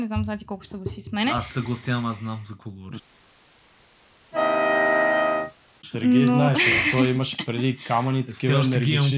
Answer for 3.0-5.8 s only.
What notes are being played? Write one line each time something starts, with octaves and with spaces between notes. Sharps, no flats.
D#2 C3 E4 D#5